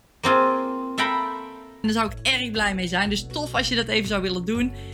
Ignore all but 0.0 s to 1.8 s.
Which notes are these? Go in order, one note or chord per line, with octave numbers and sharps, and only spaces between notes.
A#3 C4 F4 G#4
A4 E5 F5 G5 A#5 B5